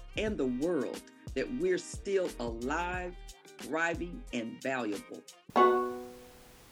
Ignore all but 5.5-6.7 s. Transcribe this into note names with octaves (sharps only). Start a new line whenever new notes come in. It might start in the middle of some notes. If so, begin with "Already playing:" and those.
B3 F#4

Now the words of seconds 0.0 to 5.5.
and the world that we're still alive thriving, and valuable.